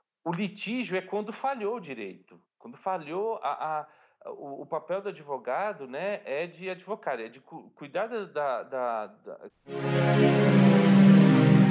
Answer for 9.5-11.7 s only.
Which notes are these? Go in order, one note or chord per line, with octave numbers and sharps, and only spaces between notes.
C#3 F3 G#3
C#3 E3 G3
C3 D#3 G3
F#3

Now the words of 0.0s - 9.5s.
o litígio é quando falhou o direito, quando falhou a, a o, papel do advogado né, é de advocar, é de cu, cuidar, da, da, da,